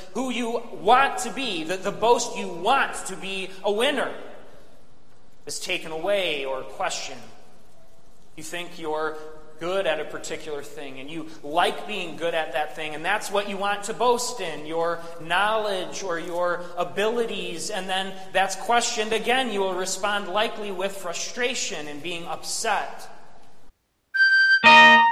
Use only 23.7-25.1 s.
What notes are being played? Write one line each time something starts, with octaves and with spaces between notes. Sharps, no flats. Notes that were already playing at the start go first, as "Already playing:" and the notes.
G6
A#3 D#5 A#5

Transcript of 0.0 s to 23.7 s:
who you want to be, the, the boast you want to be a winner, is taken away or questioned. You think you're good at a particular thing and you like being good at that thing, and that's what you want to boast in your knowledge or your abilities, and then that's questioned again, you will respond likely with frustration and being upset.